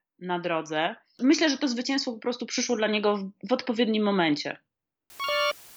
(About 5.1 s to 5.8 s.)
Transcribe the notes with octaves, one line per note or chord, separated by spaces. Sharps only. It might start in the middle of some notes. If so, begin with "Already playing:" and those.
D5 C#6 F6